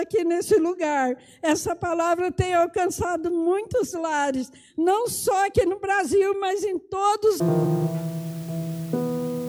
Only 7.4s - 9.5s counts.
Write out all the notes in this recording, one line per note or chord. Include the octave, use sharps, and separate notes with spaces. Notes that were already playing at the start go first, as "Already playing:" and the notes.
Already playing: E3 F3
D#3
D#3
E3
E3
B3